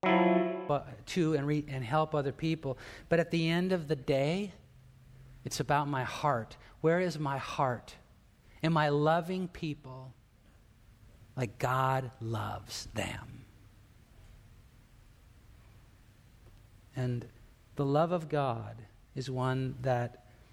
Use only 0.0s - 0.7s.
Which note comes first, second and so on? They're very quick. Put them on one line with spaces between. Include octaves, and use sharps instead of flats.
F#3 E4 F3